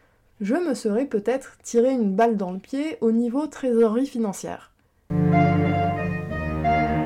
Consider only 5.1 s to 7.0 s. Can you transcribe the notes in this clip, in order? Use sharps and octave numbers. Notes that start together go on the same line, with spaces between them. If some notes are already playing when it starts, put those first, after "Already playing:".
Already playing: G2 D3 F3
F5
F5
D#5
D#2 D#3 D#5
F5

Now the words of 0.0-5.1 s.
je me serais peut-être tiré une balle dans le pied au niveau trésorerie financière.